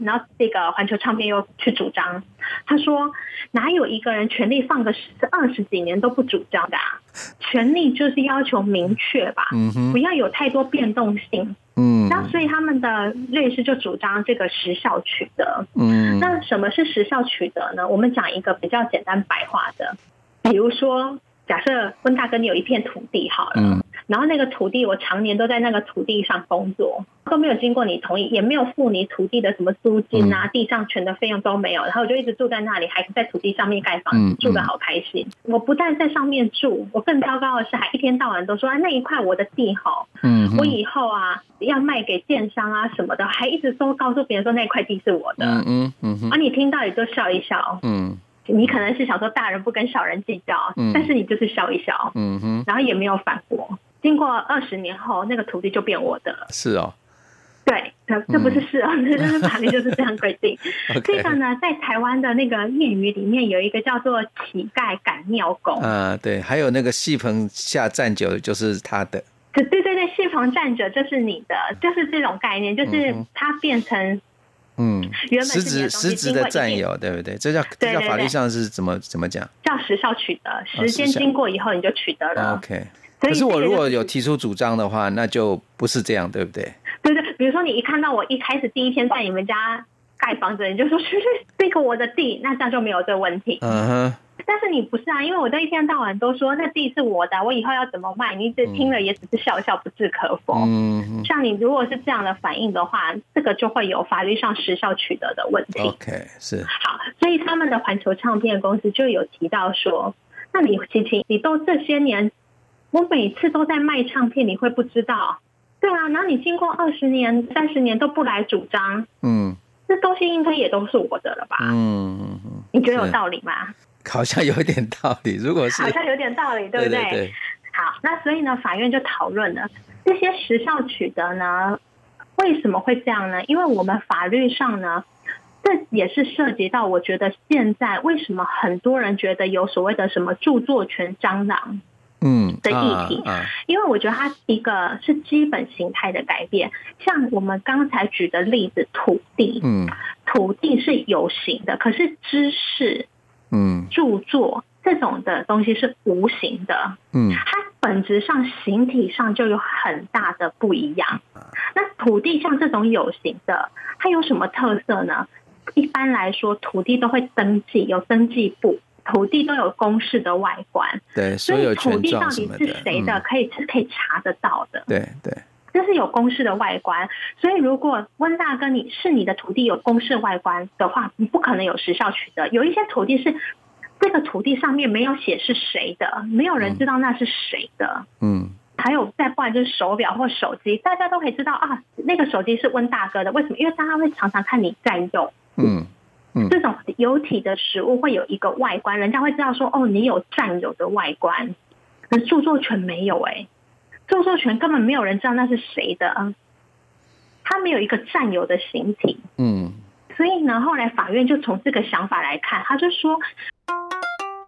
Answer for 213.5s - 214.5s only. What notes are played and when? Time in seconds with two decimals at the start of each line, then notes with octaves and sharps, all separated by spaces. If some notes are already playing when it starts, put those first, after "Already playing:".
213.68 F4
213.91 F#4
214.02 F5
214.19 G4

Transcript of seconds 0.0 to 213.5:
然后这个环球唱片又去主张，他说哪有一个人权利放个十二十几年都不主张的啊？权利就是要求明确吧，不要有太多变动性。嗯，那所以他们的律师就主张这个时效取得。嗯，那什么是时效取得呢？我们讲一个比较简单白话的，比如说。假设温大哥，你有一片土地好了，嗯，然后那个土地我常年都在那个土地上工作，都没有经过你同意，也没有付你土地的什么租金啊、地上权的费用都没有，然后我就一直住在那里，还是在土地上面盖房子，住的好开心。我不但在上面住，我更糟糕的是还一天到晚都说啊，那一块我的地好，嗯，我以后啊要卖给建商啊什么的，还一直都告诉别人说那块地是我的，嗯嗯嗯，啊你听到也就笑一笑，嗯。你可能是想说大人不跟小人计较，嗯、但是你就是笑一笑，嗯哼，然后也没有反驳。经过二十年后，那个土地就变我的了。是哦，对，这这不是是哦， 这是法律就是这样规定。这个呢，在台湾的那个谚语里面有一个叫做“乞丐赶庙公”。啊，对，还有那个戏棚下站久就是他的。对对对，戏棚站着就是你的，就是这种概念，就是它变成。嗯，原本实质实质的占有，对不对？这叫这叫法律上是怎么怎么讲？叫时效取得，时间经过以后你就取得了。OK，可是我如果有提出主张的话，那就不是这样，对不对？对对，比如说你一看到我一开始第一天在你们家盖房子，你就说是这个我的地，那这样就没有这个问题。嗯哼。但是你不是啊，因为我这一天到晚都说那地是我的，我以后要怎么卖？你只听了也只是笑笑，不置可否。嗯，像你如果是这样的反应的话，这个就会有法律上时效取得的问题。OK，是好，所以他们的环球唱片公司就有提到说，那你齐秦，你都这些年，我每次都在卖唱片，你会不知道？对啊，然后你经过二十年、三十年都不来主张，嗯，这东西应该也都是我的了吧？嗯嗯嗯，你觉得有道理吗？好像有点道理， 如果是好像有点道理，对不对？对对对。好，那所以呢，法院就讨论了这些时效取得呢，为什么会这样呢？因为我们法律上呢，这也是涉及到，我觉得现在为什么很多人觉得有所谓的什么著作权蟑螂，嗯的议题，因为我觉得它一个是基本形态的改变，像我们刚才举的例子，土地，嗯，土地是有形的，可是知识，嗯，著作。这种的东西是无形的，嗯，它本质上形体上就有很大的不一样。那土地像这种有形的，它有什么特色呢？一般来说，土地都会登记，有登记簿，土地都有公示的外观，对，所以土地到底是谁的，可以是可以查得到的，对对，这是有公示的外观。所以如果温大哥你是你的土地有公示外观的话，你不可能有时效取得。有一些土地是。这个土地上面没有写是谁的，没有人知道那是谁的。嗯，还有再不然就是手表或手机，大家都可以知道啊，那个手机是温大哥的。为什么？因为大家会常常看你在用。嗯嗯，这种有体的食物会有一个外观，人家会知道说哦，你有占有的外观。可是著作权没有哎、欸，著作权根本没有人知道那是谁的，他没有一个占有的形体。嗯，所以呢，后来法院就从这个想法来看，他就说。